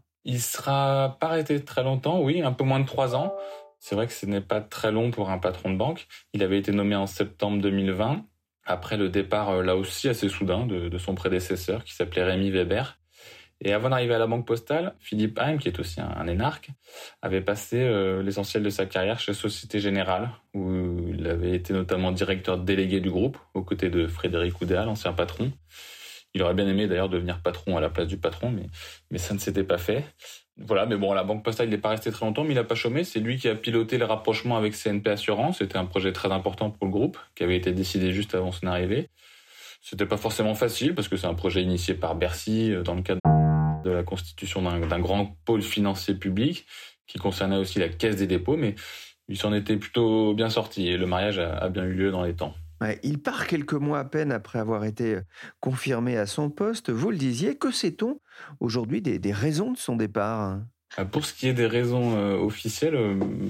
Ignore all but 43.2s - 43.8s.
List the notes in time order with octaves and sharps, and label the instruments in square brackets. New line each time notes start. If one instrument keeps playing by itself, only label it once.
[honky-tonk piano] D#2